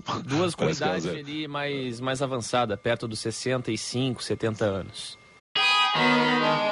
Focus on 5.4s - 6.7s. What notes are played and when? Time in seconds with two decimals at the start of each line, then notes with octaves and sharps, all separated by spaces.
5.57 G#4 G5 B5 D#6
5.95 D#3 F#3 B3 B5
6.37 G#3 D4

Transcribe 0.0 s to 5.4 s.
Duas com idade ali mais, mais avançada, perto dos 65, 70 anos.